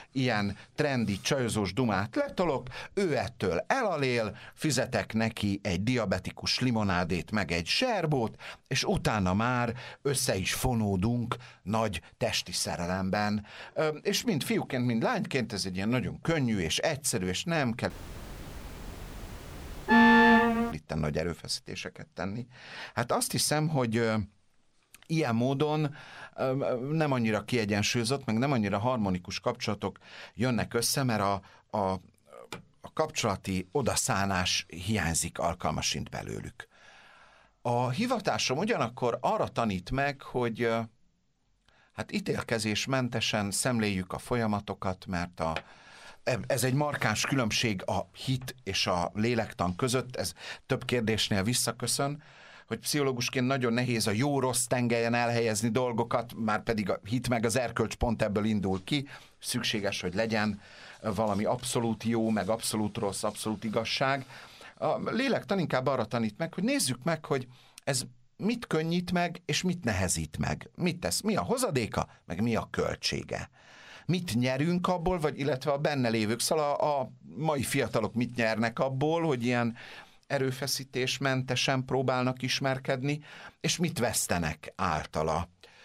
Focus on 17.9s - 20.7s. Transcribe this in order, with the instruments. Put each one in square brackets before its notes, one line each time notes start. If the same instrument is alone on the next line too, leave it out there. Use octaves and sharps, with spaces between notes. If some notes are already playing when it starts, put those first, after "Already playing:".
[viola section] A#3 [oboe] A5